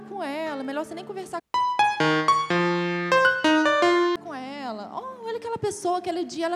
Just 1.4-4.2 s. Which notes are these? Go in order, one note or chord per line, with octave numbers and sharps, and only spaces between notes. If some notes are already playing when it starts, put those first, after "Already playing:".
B5
G#5
D#3
C#6
F3
C5
F#6
D#4
D5
F4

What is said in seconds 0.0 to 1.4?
com ela. Melhor você nem conversar